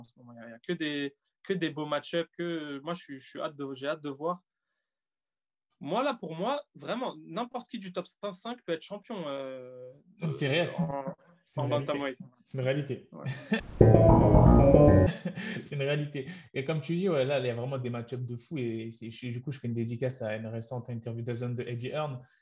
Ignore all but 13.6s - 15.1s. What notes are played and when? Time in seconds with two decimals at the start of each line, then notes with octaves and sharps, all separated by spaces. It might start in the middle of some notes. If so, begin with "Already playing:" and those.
13.81 A2
13.94 E3
14.08 D#1
14.20 G#2
14.34 E1
14.46 A#1
14.59 C#3
14.74 D3
14.87 F#2